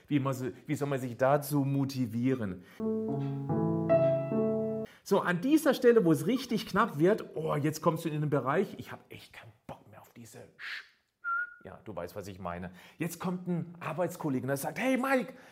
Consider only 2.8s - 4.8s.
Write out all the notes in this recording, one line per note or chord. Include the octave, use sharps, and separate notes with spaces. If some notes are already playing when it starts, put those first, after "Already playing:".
Already playing: A3
C#3
E3 A3
C#3 E5
A3